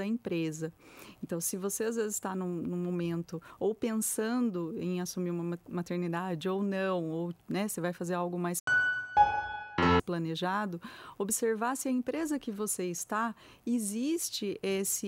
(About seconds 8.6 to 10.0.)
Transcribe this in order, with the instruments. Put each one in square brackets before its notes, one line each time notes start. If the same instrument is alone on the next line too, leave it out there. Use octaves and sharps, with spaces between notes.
[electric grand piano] F#6
[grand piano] G#5
[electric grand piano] F2 A4